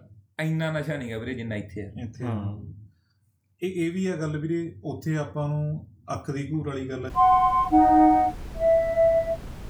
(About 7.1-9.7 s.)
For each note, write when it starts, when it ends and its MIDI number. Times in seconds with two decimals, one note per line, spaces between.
7.14 7.65 78
7.14 7.65 84
7.70 8.28 63
7.70 8.28 78
8.54 9.30 76